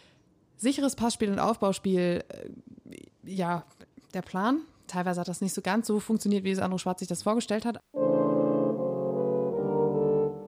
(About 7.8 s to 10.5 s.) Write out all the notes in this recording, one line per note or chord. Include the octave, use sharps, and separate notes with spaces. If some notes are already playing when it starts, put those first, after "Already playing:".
C#3 E3 A3 D4 C5
C5
C#3 F#3 A3 C5
B4
D#2 D3 G3 A#4
A4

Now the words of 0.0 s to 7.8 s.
sicheres Passspiel und Aufbauspiel. Äh, ja, der Plan teilweise hat das nicht so ganz so funktioniert, wie Sandro Schwarz sich das vorgestellt hat,